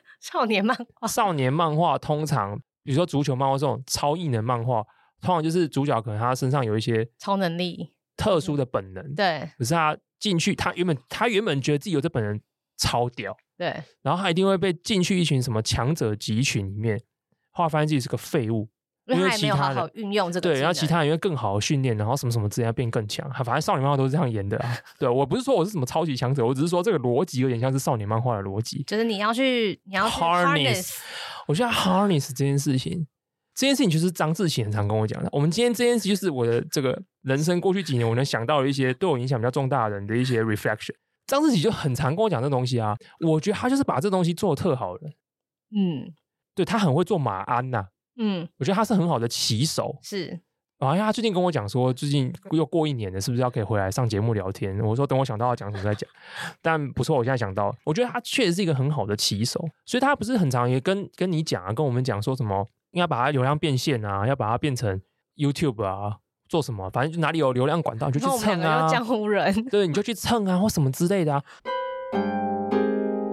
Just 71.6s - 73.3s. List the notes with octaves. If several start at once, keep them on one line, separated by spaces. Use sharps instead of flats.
B4 C5 B5
G2 G3 G#3 G5
G#3 C4 D#4 G4 G#4 A#4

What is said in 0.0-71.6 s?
少年漫画，少年漫画通常，比如说足球漫画这种超异能漫画，通常就是主角可能他身上有一些超能力、特殊的本能。对，可是他进去，他原本他原本觉得自己有这本能超屌，对，然后他一定会被进去一群什么强者集群里面。后来发现自己是个废物，因为他没有好好运用这个。对，然后其他人因为更好的训练，然后什么什么之类要变更强。反正少年漫画都是这样演的啊。对，我不是说我是什么超级强者，我只是说这个逻辑有点像是少年漫画的逻辑。就是你要去，你要去 harness。我觉得 harness 这件事情，这件事情就是张志贤很常跟我讲的。我们今天这件事就是我的这个人生过去几年我能想到的一些对我影响比较重大的人的一些 reflection。张志贤就很常跟我讲这东西啊。我觉得他就是把这东西做的特好的。嗯，对，他很会做马鞍呐、啊。嗯，我觉得他是很好的骑手，是。然后他最近跟我讲说，最近又过一年了，是不是要可以回来上节目聊天？我说等我想到要讲什么再讲。但不错，我现在想到，我觉得他确实是一个很好的棋手，所以他不是很常也跟跟你讲啊，跟我们讲说什么应该把它流量变现啊，要把它变成 YouTube 啊，做什么？反正就哪里有流量管道你就去蹭啊，江湖人，对，你就去蹭啊，或什么之类的啊。